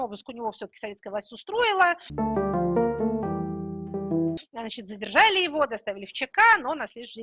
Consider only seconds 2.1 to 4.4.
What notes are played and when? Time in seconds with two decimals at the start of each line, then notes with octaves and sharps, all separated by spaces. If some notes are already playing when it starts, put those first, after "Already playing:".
Already playing: D2 D3
2.18 A3 A4
2.36 G3 G4
2.54 F3 F4
2.76 A#3 A#4
3.00 A3 A4
3.23 F2 E3 G3 G4
3.94 G3 G4
4.11 E3 E4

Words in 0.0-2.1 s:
обыск у него все-таки советская власть устроила,